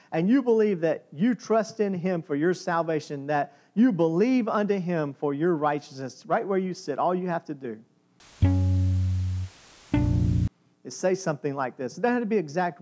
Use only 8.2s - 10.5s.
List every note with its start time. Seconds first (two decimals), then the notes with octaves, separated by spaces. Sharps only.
8.42 F#2 C#4
9.94 F1 A#1 D4